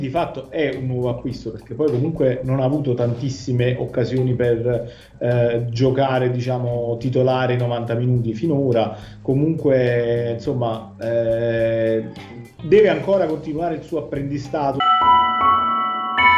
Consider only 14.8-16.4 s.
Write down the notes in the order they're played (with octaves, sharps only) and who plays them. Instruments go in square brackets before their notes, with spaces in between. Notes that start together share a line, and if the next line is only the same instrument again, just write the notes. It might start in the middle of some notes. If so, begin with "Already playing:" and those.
Already playing: [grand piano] F#5 [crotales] E6 B6 F#7
[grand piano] B5
C#6
[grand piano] B5 [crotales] A6 C#7 F#7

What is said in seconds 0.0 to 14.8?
di fatto è un nuovo acquisto perché poi comunque non ha avuto tantissime occasioni per eh, giocare, diciamo, titolare 90 minuti finora. Comunque, insomma, eh, deve ancora continuare il suo apprendistato,